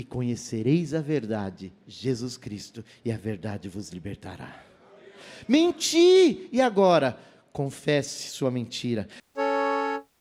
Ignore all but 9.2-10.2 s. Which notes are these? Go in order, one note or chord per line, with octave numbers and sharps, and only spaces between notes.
C#4 A4 C#5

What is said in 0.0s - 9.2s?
conhecereis a verdade, Jesus Cristo, e a verdade vos libertará. Menti! E agora? Confesse sua mentira.